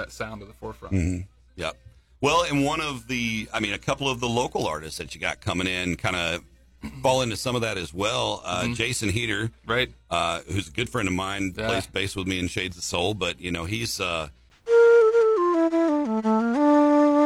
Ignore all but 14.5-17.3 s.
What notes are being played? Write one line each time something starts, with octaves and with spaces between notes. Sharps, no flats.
A#4
A4
A#4
A4
F4
E4
E4
D4
A3
A3
A#3
D4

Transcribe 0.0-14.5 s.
That sound to the forefront. Mm-hmm. Yep. Well, and one of the, I mean, a couple of the local artists that you got coming in kind of fall into some of that as well. Uh, Jason Heater, Right. uh, who's a good friend of mine, Yeah. plays bass with me in Shades of Soul, but, you know, he's, uh,